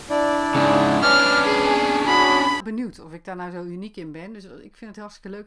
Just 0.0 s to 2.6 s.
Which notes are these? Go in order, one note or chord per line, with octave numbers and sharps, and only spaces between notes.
D4 E4 D5
G#2 C#3
C#4 D4 B4 D6 F6
G#4
F#4 G#4 B5